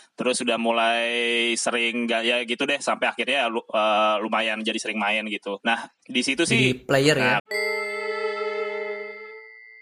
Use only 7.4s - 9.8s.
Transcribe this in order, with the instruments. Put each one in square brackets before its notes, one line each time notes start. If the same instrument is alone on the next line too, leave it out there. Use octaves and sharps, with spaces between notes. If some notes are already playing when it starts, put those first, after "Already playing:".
[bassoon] G#3 [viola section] A4 [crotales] B6 C7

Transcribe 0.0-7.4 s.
terus sudah mulai sering gak ya gitu deh sampai akhirnya uh, lumayan jadi sering main gitu. Nah di situ sih jadi player nah, ya.